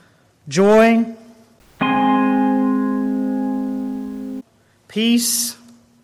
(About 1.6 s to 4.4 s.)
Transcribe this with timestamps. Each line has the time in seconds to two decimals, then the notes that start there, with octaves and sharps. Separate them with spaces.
1.81 G#3 C4 G#5 C6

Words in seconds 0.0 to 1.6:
joy,